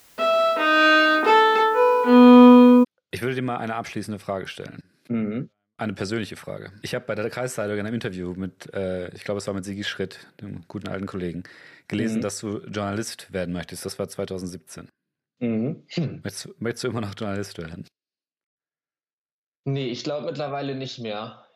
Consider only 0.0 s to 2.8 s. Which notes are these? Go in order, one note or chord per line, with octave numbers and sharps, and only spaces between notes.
E5
D#4
A4
B4
B3